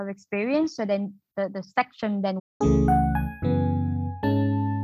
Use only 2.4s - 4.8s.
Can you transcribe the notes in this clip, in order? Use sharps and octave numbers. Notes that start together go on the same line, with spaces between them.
C#2 C#3 E3 A3 C#4 G#4
F#5
G#5
F#2 C#3 E3 B3
G#2 G#3 C#4 A5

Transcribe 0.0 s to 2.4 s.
of experience so then the, the section then